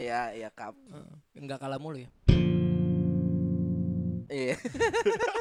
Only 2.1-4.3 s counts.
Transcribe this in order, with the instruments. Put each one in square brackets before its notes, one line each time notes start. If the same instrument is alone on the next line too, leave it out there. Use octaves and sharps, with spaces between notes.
[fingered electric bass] F#2 A#2 D3 F3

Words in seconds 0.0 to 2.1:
Iya, iya cup. Eh, Nggak kalah mulu ya.